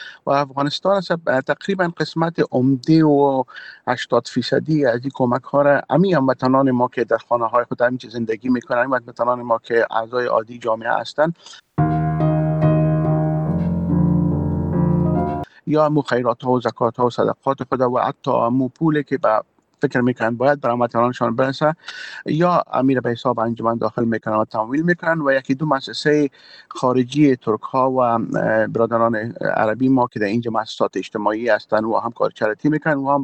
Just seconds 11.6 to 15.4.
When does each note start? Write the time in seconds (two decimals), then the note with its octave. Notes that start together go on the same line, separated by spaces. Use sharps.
11.78 D#2 F5
12.20 D#3 D#5
12.62 D#2 D#5
13.04 D#3 D#5
13.46 F1
13.89 F2 D3
14.31 F1
14.73 F2 D3
15.05 D#5
15.15 D2 F5